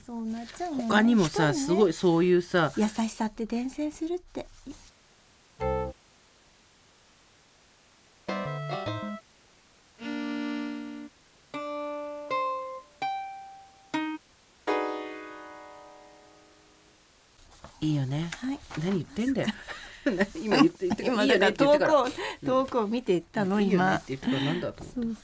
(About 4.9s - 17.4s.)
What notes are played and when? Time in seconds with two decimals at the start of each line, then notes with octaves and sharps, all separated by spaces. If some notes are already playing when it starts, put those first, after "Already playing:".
5.60 C2 A4 C5 G5
8.28 G3 B3 D#4 C5 D5 E5
8.45 D3 E5
8.69 G3 F#4 F5
8.86 A2 D#4 C5
9.02 G#3
9.99 A#3 D4
11.54 D4
12.31 C5
13.02 G5
13.94 D#4
14.67 D4 D#4 F#4 G#4 B4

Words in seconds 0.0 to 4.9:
そうなっちゃう他にもさ、すごいいそういうさ、優しさって伝染するって。